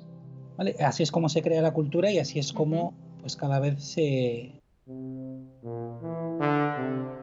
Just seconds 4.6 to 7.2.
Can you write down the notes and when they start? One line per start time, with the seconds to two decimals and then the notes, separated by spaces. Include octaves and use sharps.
4.88 C3
5.63 A#2
6.01 E3
6.39 D3
6.77 C3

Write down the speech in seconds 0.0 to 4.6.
Así es como se crea la cultura y así es como pues cada vez se,